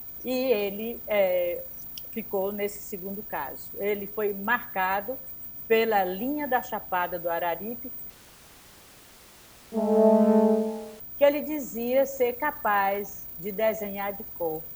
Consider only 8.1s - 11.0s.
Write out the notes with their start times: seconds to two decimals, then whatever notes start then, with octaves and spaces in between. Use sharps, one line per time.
9.74 G#3 A3